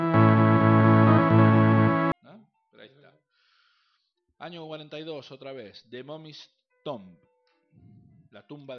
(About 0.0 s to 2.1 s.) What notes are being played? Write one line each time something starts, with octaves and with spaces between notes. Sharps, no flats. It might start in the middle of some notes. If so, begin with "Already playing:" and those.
Already playing: E3
A2 C#4
E3
A2
E3
E3 D#4
C#4
A2
C#4
E3
E3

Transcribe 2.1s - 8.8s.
¿no? Pero ahí está. Año 42, otra vez, The Mummy's Tomb, la tumba